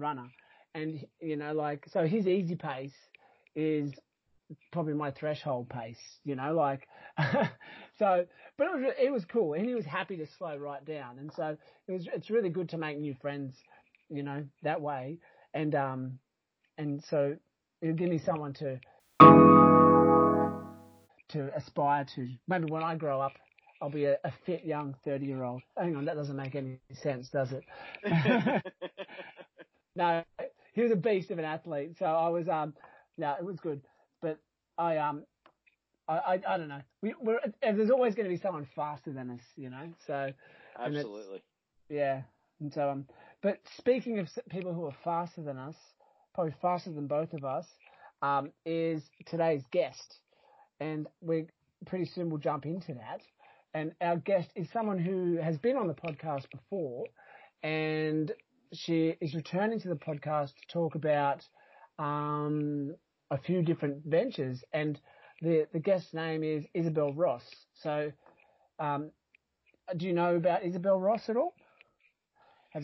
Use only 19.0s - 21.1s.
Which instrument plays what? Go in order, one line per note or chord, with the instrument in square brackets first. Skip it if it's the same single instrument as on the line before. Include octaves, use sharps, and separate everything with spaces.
[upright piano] G2 E3 G#3 B3 C#6 D#6